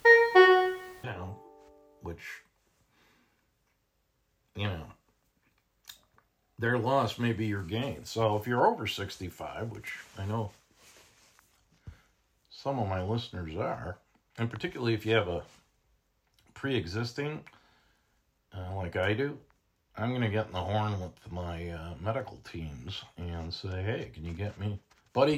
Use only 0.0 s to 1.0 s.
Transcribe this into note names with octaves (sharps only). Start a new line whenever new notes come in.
A#4
F#4